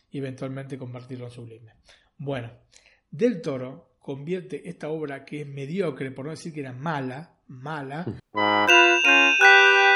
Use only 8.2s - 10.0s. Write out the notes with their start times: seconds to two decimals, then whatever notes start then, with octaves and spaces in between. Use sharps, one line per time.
8.36 G#2 F#4 B5
8.68 F4 B4 G6 E7 F7
9.05 C#4 F4 A#4 G6 D#7
9.41 G4 B4 G5 F#6 G6 B6